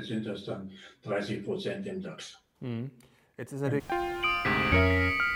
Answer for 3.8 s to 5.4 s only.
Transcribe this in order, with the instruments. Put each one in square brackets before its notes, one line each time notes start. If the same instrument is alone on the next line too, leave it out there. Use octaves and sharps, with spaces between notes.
[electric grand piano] F4 G5
[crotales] D#6 D7 F#7
[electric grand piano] D2 G#2 C3 [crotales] B6
[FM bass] F2 [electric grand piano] C#4 A#4 E5 [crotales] C#7
[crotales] B6
[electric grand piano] F6